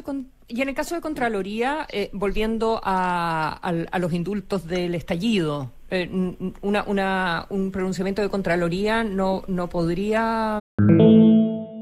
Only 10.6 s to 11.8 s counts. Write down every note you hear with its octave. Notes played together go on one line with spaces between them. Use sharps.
G#2
E3
A3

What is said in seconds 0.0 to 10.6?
con- y en el caso de Contraloría, eh, volviendo a, al- a los indultos del estallido, eh, una, una, un pronunciamiento de Contraloría no, no podría.